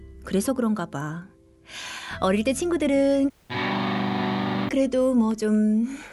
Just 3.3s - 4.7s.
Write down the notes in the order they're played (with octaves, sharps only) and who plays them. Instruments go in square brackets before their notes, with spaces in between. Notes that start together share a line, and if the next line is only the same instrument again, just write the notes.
[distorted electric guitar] G2 B2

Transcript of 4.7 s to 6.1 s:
그래도 뭐좀